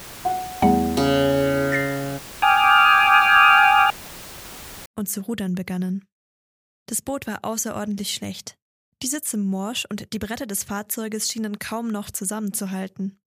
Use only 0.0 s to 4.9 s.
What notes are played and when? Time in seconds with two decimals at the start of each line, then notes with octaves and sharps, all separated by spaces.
0.25 F#5
0.62 E2 G3 A3 F#5
0.97 C#3
1.72 A6 A#6 C7
2.42 G5 G#5 D6 D#6 F6